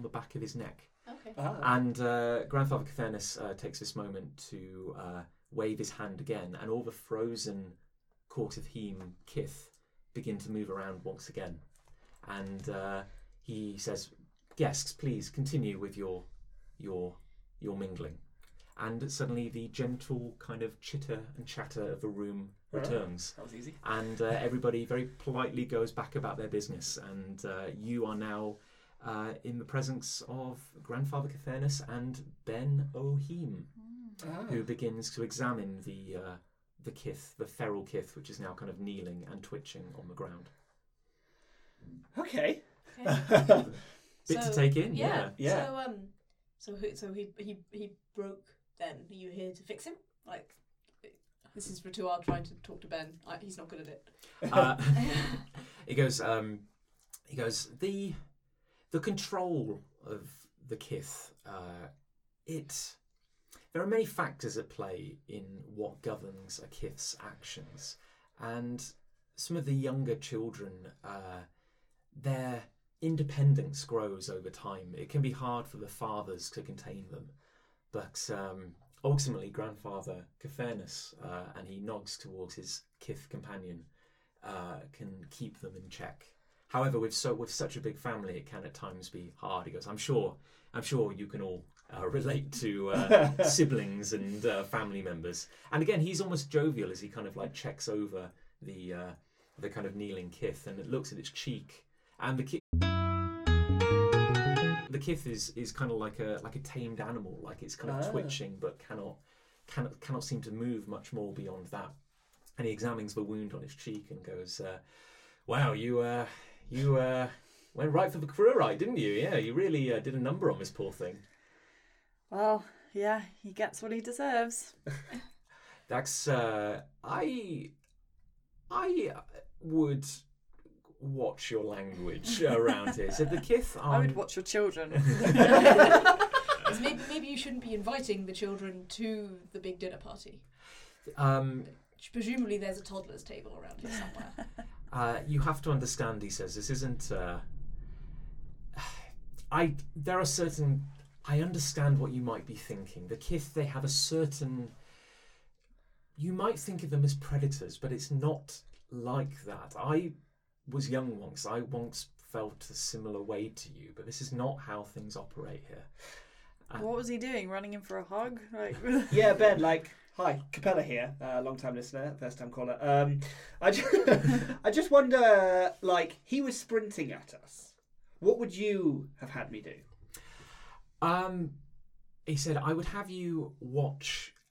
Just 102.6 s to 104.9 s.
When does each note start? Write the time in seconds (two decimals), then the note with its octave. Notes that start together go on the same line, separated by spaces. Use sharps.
102.73 E2
102.81 F#2 E4
103.47 E2 G#4
103.69 F#2
103.80 A#3 A#4
103.91 G#2
104.13 A#2 G#4
104.29 B2
104.35 F#4
104.46 C#3
104.56 G#4
104.62 E3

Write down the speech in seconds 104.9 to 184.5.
the kith is is kind of like a like a tamed animal, like it's kind of Ah. twitching but cannot cannot cannot seem to move much more beyond that. And he examines the wound on its cheek and goes, uh, "Wow, you uh, you uh, went right for the cruorite, didn't you? Yeah, you really uh, did a number on this poor thing." Well, yeah, he gets what he deserves. That's uh, I I would watch your language around here. So the Kith I would watch your children. Because maybe, maybe you shouldn't be inviting the children to the big dinner party. um, Presumably, there's a toddler's table around here somewhere. Uh, you have to understand, he says, this isn't. Uh, I. There are certain. I understand what you might be thinking. The Kith, they have a certain. You might think of them as predators, but it's not like that. I was young once. I once felt a similar way to you, but this is not how things operate here. Uh, what was he doing? Running in for a hug? Like, Yeah, Ben, like, hi, Capella here, uh, long time listener, first time caller. Um, I, just, I just wonder, like, he was sprinting at us. What would you have had me do? Um, he said, I would have you watch